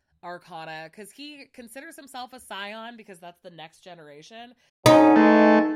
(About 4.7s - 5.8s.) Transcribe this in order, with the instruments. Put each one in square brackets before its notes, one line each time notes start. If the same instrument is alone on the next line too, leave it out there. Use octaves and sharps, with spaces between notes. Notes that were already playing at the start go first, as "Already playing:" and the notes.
[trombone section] D3 F#3 C#4 [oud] D#4
[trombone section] G#2 E3 G#3 [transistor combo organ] A3